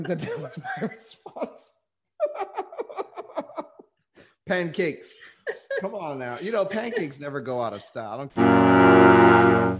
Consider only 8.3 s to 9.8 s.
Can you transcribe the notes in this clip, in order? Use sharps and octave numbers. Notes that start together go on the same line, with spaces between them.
F#2 A#2